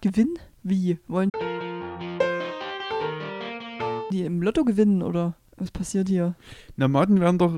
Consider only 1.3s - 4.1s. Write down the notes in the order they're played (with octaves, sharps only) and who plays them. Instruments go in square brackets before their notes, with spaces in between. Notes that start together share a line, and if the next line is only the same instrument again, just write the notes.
[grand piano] A4
[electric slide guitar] F3 [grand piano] A#4
[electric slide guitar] F3
F2
F3
[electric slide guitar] F3 [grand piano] C5
[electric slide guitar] D#4
G4
G4
[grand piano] A4
[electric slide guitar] D#3 [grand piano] A#4
[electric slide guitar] G3
A#3
A#3
[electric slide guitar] A#2 [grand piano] A4